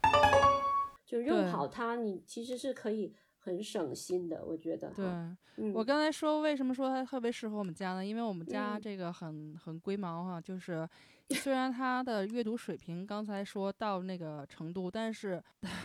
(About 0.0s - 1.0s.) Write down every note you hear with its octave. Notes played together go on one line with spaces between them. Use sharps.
A5
D5
G#5
C#5
C#6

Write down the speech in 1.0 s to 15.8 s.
就用好它，你其实是可以很省心的，我觉得。对，嗯，我刚才说为什么说它特别适合我们家呢？因为我们家嗯这个很很龟毛哈、就是虽然他的阅读水平刚才说到那个程度，但是